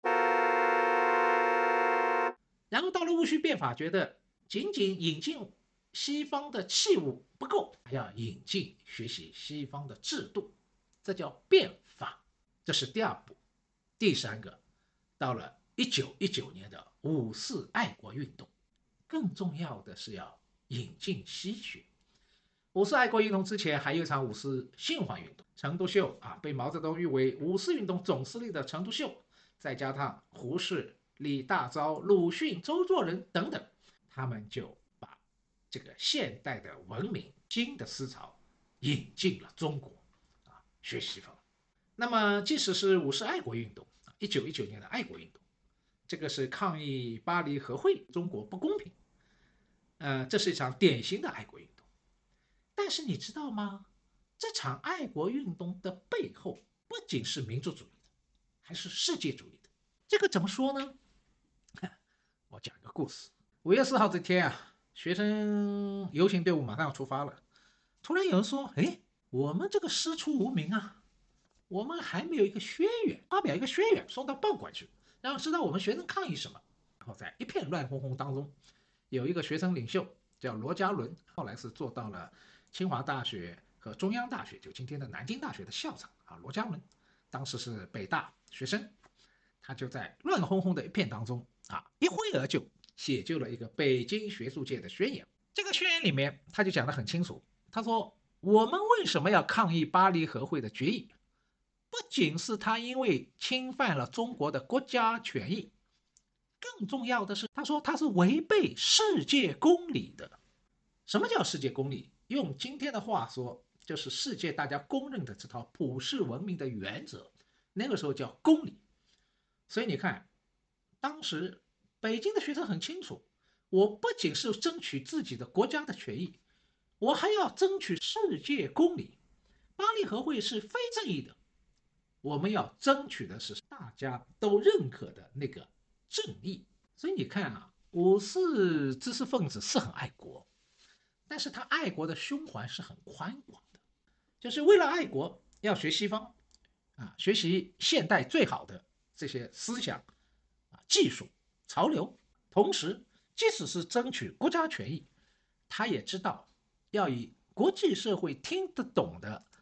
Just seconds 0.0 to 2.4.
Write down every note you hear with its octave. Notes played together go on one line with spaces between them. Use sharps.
B3 F4 F#4 A4 A#4 C5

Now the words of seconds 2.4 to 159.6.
然后到了戊戌变法，觉得仅仅引进西方的器物不够，还要引进学习西方的制度，这叫变法，这是第二步。第三个。到了一九一九年的五四爱国运动，更重要的是要引进西学。五四爱国运动之前还有一场五四新文化运动，陈独秀啊被毛泽东誉为五四运动总司令的陈独秀，再加上胡适、李大钊、鲁迅、周作人等等，他们就把这个现代的文明、新的思潮引进了中国啊，学西方。那么，即使是五四爱国运动。一九一九年的爱国运动，这个是抗议巴黎和会，中国不公平。呃，这是一场典型的爱国运动。但是你知道吗？这场爱国运动的背后不仅是民族主义的，还是世界主义的。这个怎么说呢？我讲一个故事。五月四号这天啊，学生游行队伍马上要出发了。突然有人说：“哎，我们这个师出无名啊。”我们还没有一个宣言，发表一个宣言送到报馆去，然后知道我们学生抗议什么。然后在一片乱哄哄当中，有一个学生领袖叫罗家伦，后来是做到了清华大学和中央大学，就今天的南京大学的校长啊。罗家伦当时是北大学生，他就在乱哄哄的一片当中啊，一挥而就写就了一个北京学术界的宣言。这个宣言里面他就讲得很清楚，他说我们为什么要抗议巴黎和会的决议？不仅是他因为侵犯了中国的国家权益，更重要的是，他说他是违背世界公理的。什么叫世界公理？用今天的话说，就是世界大家公认的这套普世文明的原则。那个时候叫公理。所以你看，当时北京的学生很清楚，我不仅是争取自己的国家的权益，我还要争取世界公理。巴黎和会是非正义的。我们要争取的是大家都认可的那个正义，所以你看啊，五四知识分子是很爱国，但是他爱国的胸怀是很宽广的，就是为了爱国要学西方，啊，学习现代最好的这些思想，啊，技术潮流，同时即使是争取国家权益，他也知道要以国际社会听得懂的